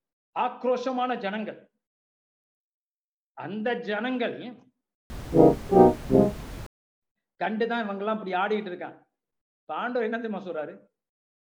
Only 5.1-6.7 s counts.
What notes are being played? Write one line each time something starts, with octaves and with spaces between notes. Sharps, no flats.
C#3 E3 G3 A#3 D#4
B2 F#3 A#3 D#4 G4
C2 C3 F3 G#3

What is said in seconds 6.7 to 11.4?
கண்டுதான் இவங்கெல்லாம் இப்படி ஆடிட்டு இருக்கான் பாண்டவர் என்ன தெரியுமா சொல்றாரு?